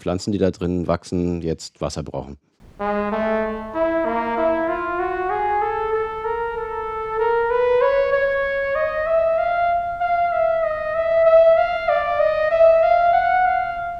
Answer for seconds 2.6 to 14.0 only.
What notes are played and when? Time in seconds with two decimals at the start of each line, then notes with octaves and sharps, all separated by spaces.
2.80 G#3
3.11 A3
3.74 E4
4.05 A#3
4.37 E4
4.68 F4
4.99 F#4
5.30 G#4
5.61 A4
5.93 A4
6.24 A#4
6.57 A4
7.19 A#4
7.50 B4
7.82 C#5
8.13 C#5
8.75 D#5
9.06 E5
9.38 F5
10.01 F5
10.32 E5
10.63 D#5
10.95 E5
11.25 E5
11.57 F5
11.89 D5
12.20 D#5
12.51 E5
12.83 F5
13.13 F#5
13.45 F5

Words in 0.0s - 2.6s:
Pflanzen, die da drin wachsen, jetzt Wasser brauchen.